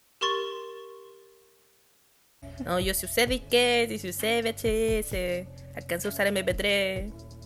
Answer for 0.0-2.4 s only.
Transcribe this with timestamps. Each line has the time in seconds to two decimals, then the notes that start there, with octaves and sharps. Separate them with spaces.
0.21 G4 A#4 C6 C#6 A6 G7